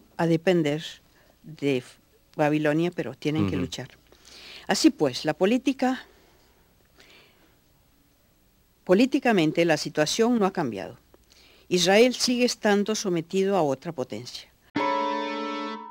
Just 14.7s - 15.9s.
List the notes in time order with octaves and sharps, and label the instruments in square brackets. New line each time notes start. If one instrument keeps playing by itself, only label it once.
[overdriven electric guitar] A3 [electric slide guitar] D4 G#4 C#5 [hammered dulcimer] A#5 B5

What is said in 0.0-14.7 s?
depender de Babilonia, pero tienen que luchar. Así pues, la política, políticamente la situación no ha cambiado. Israel sigue estando sometido a otra potencia,